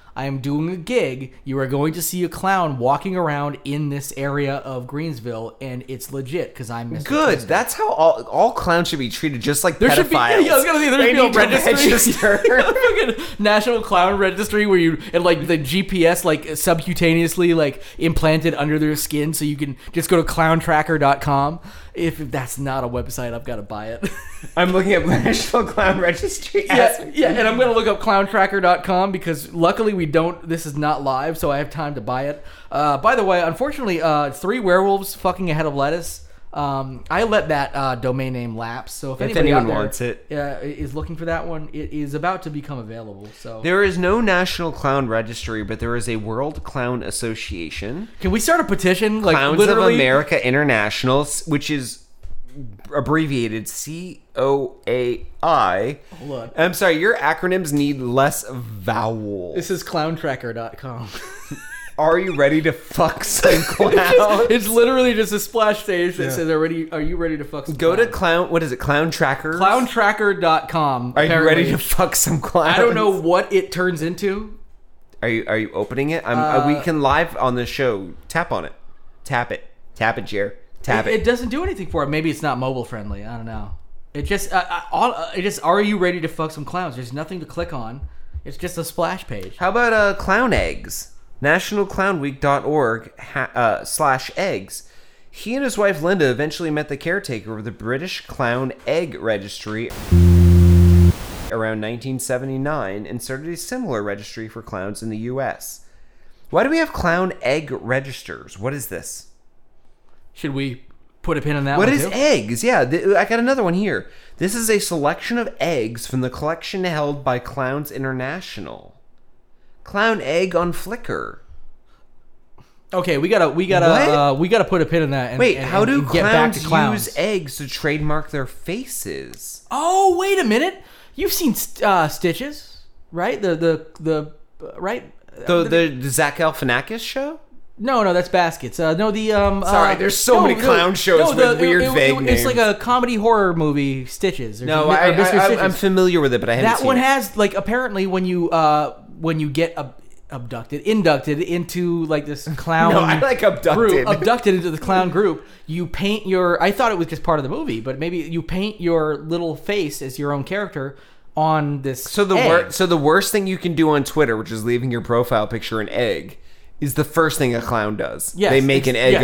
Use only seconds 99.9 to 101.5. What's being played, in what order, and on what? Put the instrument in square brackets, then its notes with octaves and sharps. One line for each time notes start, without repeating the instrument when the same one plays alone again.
[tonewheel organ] F2